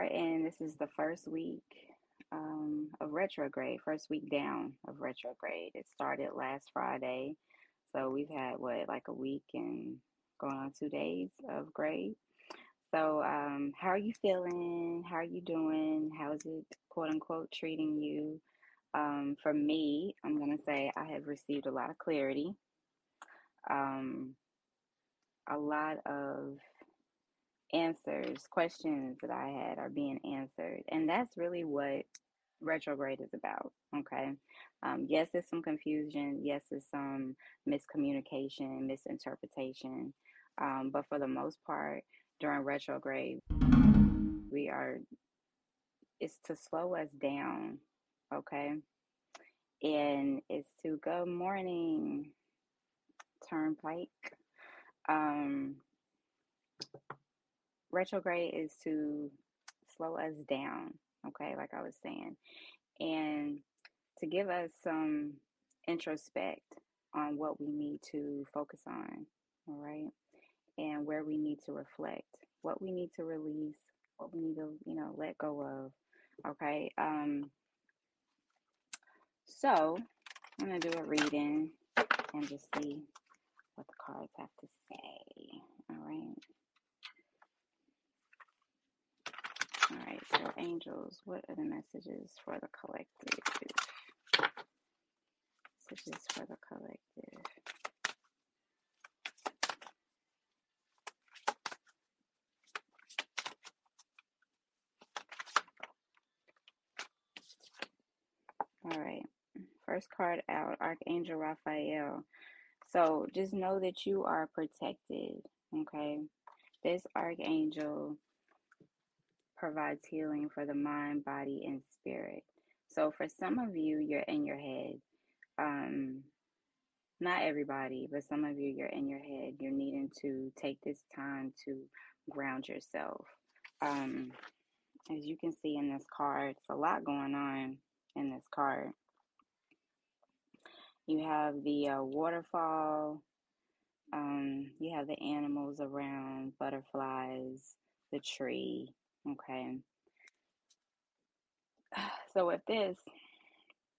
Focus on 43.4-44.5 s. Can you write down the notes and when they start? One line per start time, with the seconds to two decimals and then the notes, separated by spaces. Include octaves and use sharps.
43.50 D#4
43.61 B3
43.72 B3
43.83 G#3
43.94 D#4